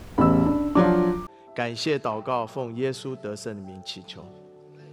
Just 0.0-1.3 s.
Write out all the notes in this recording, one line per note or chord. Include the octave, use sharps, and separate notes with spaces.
A1 E2 B5 E6
D4
F3 F#3 D4 F4 D6